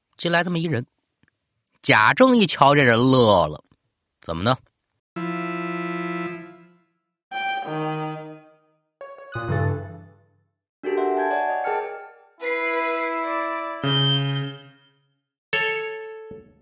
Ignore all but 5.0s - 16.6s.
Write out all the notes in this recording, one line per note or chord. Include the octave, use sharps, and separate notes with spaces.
F3 E4
G5
D#3
C#5
C#5
A#2 D#6 F#6
G2 C#3 E3 A4 A6
D4 F#4 G4 A4 A#4
E5 F#5 C6
G#5 A5 G6 G#6
C#5 D5 F#5 G#5
D#5
G#4 A#4 G5 A5 F6 C#7
E4 B4 C7
D5
C#3 G6
A4 C#5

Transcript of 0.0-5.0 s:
进来这么一人。贾政一瞧这人乐了，怎么呢？